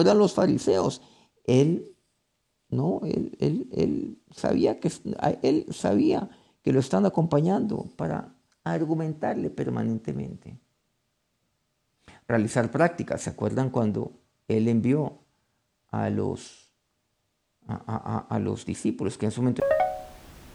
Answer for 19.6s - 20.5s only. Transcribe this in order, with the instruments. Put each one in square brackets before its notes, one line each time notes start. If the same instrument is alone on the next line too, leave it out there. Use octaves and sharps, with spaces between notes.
[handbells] C#5
D#5
F#5